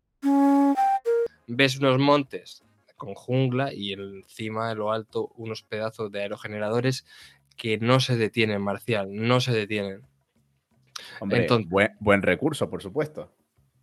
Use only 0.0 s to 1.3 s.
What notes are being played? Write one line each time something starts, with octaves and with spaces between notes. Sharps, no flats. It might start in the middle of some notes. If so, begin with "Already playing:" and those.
C#4
G5
A#4